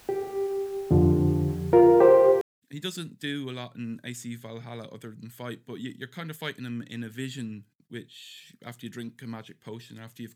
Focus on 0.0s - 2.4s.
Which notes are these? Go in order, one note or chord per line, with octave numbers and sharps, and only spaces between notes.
G4
F2 D3 F3
F4 A#4
G4 C5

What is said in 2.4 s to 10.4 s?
He doesn't do a lot in AC Valhalla other than fight, but you, you're kind of fighting him in a vision, which after you drink a magic potion, after you've